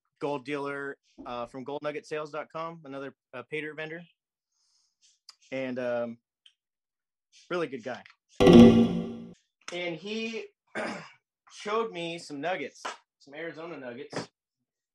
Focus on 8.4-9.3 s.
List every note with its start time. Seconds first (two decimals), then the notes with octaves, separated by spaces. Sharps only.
8.41 G2
8.47 F2
8.53 A#2
8.60 G2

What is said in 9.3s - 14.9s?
And he showed me some nuggets, some Arizona nuggets.